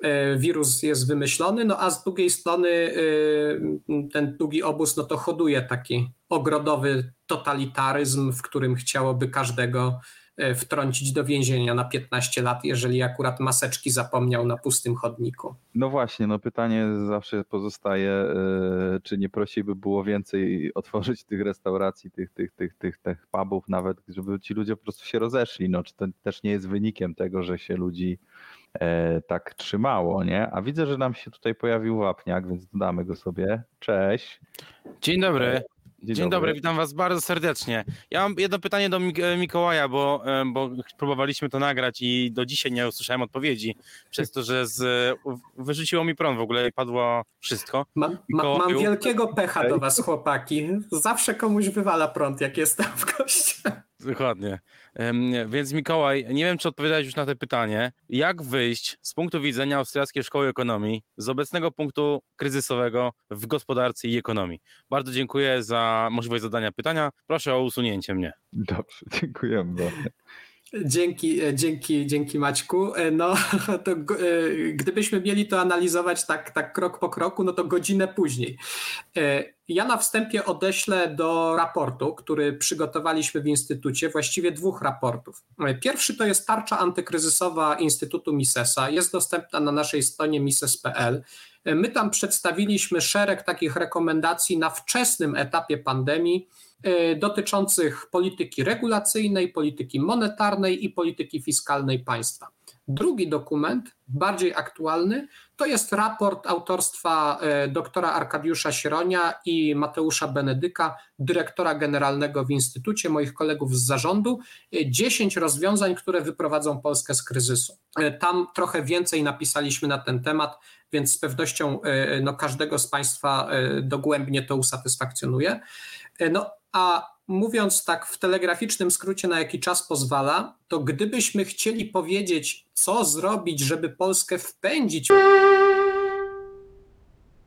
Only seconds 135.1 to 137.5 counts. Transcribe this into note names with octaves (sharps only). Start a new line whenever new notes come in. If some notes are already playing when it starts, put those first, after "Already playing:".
Already playing: G4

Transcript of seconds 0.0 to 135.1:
wirus jest wymyślony, no a z drugiej strony e, ten drugi obóz no to hoduje taki ogrodowy totalitaryzm, w którym chciałoby każdego e, wtrącić do więzienia na 15 lat, jeżeli akurat maseczki zapomniał na pustym chodniku. No właśnie, no pytanie zawsze pozostaje, czy nie prościej by było więcej otworzyć tych restauracji, tych, tych, tych, tych, tych pubów nawet, żeby ci ludzie po prostu się rozeszli, no czy to też nie jest wynikiem tego, że się ludzi e, tak trzymało, nie? A widzę, że nam się tutaj pojawił wapniak, więc dodamy go sobie. Cześć. Dzień dobry. E, dzień, Dzień dobry. dobry. witam Was bardzo serdecznie. Ja mam jedno pytanie do e, Mikołaja, bo, e, bo próbowaliśmy to nagrać i do dzisiaj nie usłyszałem odpowiedzi, przez to, że z, wyrzuciło mi prąd w ogóle i padło wszystko. Ma, ma, mam wielkiego pecha do Was, chłopaki. Zawsze komuś wywala prąd, jak jestem w kościele. Dokładnie. Więc Mikołaj, nie wiem, czy odpowiadałeś już na to pytanie. Jak wyjść z punktu widzenia Austriackiej Szkoły Ekonomii z obecnego punktu kryzysowego w gospodarce i ekonomii? Bardzo dziękuję za możliwość zadania pytania. Proszę o usunięcie mnie. Dobrze, dziękujemy. Dzięki, e, dzięki, dzięki Maćku. E, no, to, e, gdybyśmy mieli to analizować tak, tak krok po kroku, no to godzinę później. Ja na wstępie odeślę do raportu, który przygotowaliśmy w Instytucie, właściwie dwóch raportów. Pierwszy to jest tarcza antykryzysowa Instytutu Misesa, jest dostępna na naszej stronie mises.pl. My tam przedstawiliśmy szereg takich rekomendacji na wczesnym etapie pandemii, E, dotyczących polityki regulacyjnej, polityki monetarnej i polityki fiskalnej państwa. Drugi dokument, bardziej aktualny, to jest raport autorstwa e, doktora Arkadiusza Sieronia i Mateusza Benedyka, dyrektora generalnego w Instytucie, moich kolegów z zarządu. 10 e, rozwiązań, które wyprowadzą Polskę z kryzysu. Tam trochę więcej napisaliśmy na ten temat, więc z pewnością no, każdego z Państwa dogłębnie to usatysfakcjonuje. No, a mówiąc tak w telegraficznym skrócie, na jaki czas pozwala, to gdybyśmy chcieli powiedzieć, co zrobić, żeby Polskę wpędzić